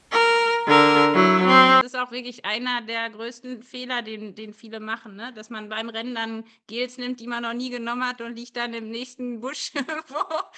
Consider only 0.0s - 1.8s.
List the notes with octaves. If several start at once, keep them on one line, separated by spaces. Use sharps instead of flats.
A#4
D3 A#4
F#3 E4
C4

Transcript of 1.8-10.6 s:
ist auch wirklich einer der größten Fehler, den, den viele machen, ne? dass man beim Rennen dann Gels nimmt, die man noch nie genommen hat und liegt dann im nächsten Busch